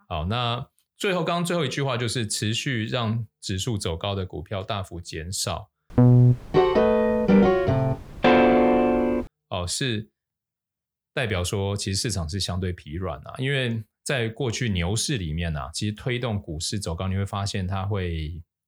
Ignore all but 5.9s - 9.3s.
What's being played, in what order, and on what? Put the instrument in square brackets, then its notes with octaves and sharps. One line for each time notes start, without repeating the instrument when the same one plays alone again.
[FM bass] B2
[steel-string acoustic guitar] F#4 G4 A4 C5 D#5 F#5
A3 B4 D#5
G3 B3 D4 G4 A#4
F4 F#4 C#5
A2 C3
[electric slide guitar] B3 D4 F4 F#4 A4 C5